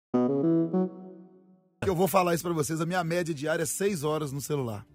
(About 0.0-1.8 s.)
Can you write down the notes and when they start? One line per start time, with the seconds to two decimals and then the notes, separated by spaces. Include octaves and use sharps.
0.14 B2
0.28 C#3
0.43 E3
0.73 F#3